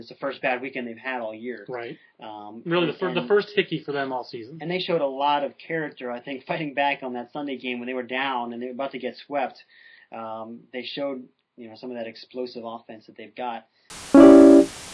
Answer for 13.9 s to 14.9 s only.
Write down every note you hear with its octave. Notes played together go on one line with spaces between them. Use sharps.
C#4 E4 G4 D5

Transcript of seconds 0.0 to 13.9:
It's the first bad weekend they've had all year. Right. Um, Really, the, fir- and- the first hickey for them all season. and they showed a lot of character. I think fighting back on that Sunday game when they were down and they were about to get swept, um, they showed you know some of that explosive offense that they've got